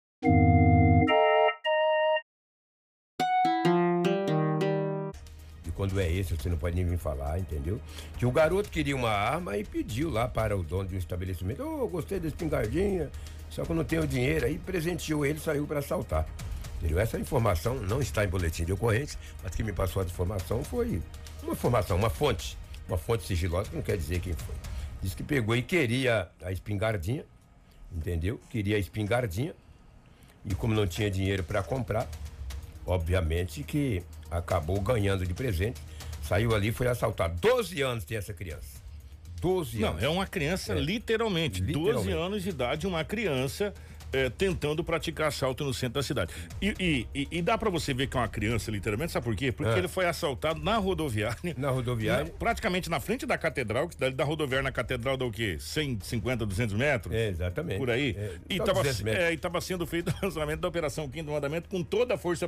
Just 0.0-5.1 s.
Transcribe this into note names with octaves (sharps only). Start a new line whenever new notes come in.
F2 G#2 D#3 B3 F5
A4 D#5 F5 G5 A#5
D#5 A#5
F#5
E4
F3
G3
D#3
G3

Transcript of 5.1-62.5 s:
E quando é esse, você não pode nem vir falar, entendeu? Que o garoto queria uma arma e pediu lá para o dono de um estabelecimento: Ô, gostei da espingardinha, só que eu não tenho dinheiro. Aí presenteou ele saiu para assaltar. Entendeu? Essa informação não está em boletim de ocorrência, mas quem me passou a informação foi uma informação, uma fonte. Uma fonte sigilosa que não quer dizer quem foi. Diz que pegou e queria a espingardinha, entendeu? Queria a espingardinha. E como não tinha dinheiro para comprar, obviamente que acabou ganhando de presente. Saiu ali e foi assaltado. 12 anos tem essa criança. 12 Não, anos. é uma criança É. literalmente, 12 Literalmente. anos de idade, uma criança é, tentando praticar assalto no centro da cidade. E, e- e- dá pra você ver que é uma criança, literalmente, sabe por quê? Porque É. ele foi assaltado na rodoviária. Na rodoviária. na- praticamente na frente da catedral, que dali da rodoviária na catedral dá o quê? 150, 200 metros? É, exatamente. Por aí. É, e só estava 200 metros. é, e tava sendo feito o lançamento da Operação Quinto Mandamento com toda a força